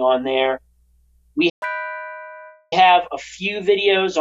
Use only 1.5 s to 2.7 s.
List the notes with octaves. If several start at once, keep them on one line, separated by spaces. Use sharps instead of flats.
D#5 B5 F#6 G6 B6 D7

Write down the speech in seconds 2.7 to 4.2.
have a few videos